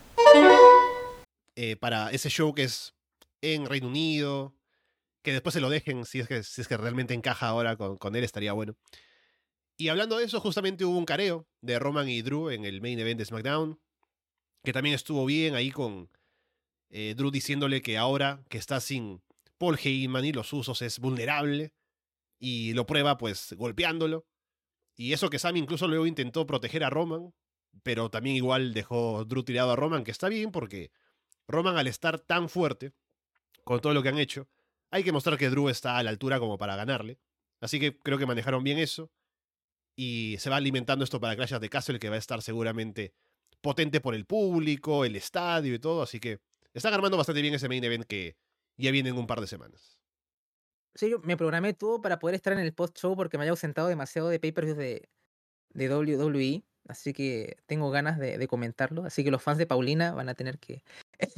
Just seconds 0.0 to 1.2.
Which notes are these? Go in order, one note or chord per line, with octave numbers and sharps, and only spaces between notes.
A#4
D5
D4
F#4
B4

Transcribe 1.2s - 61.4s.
eh, para ese show que es en Reino Unido, que después se lo dejen si es que, si es que realmente encaja ahora con, con él, estaría bueno. Y hablando de eso, justamente hubo un careo de Roman y Drew en el main event de SmackDown, que también estuvo bien ahí con eh, Drew diciéndole que ahora que está sin Paul Heyman y los usos es vulnerable, y lo prueba pues golpeándolo. Y eso que Sam incluso luego intentó proteger a Roman, pero también igual dejó Drew tirado a Roman, que está bien porque Roman al estar tan fuerte, con todo lo que han hecho, hay que mostrar que Drew está a la altura como para ganarle. Así que creo que manejaron bien eso. Y se va alimentando esto para Clash of the Castle, que va a estar seguramente potente por el público, el estadio y todo. Así que están armando bastante bien ese main event que ya viene en un par de semanas. Sí, yo me programé todo para poder estar en el post-show porque me haya ausentado demasiado de pay-per-views de, de WWE. Así que tengo ganas de, comentarlo. Así que los fans de Paulina van a tener que